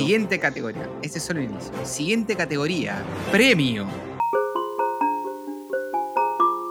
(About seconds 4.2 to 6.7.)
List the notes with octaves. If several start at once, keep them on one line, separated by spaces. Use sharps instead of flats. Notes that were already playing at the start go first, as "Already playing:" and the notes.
Already playing: A#5
G#4 C5
F4 C6
G#4 C5 A#5
D4 A#5
G4 C5
D4
G4 C5
F4 G#5
G#4 C5 A#5
F4 D6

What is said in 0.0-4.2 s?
Siguiente categoría. Este es solo el inicio. Siguiente categoría. Premio.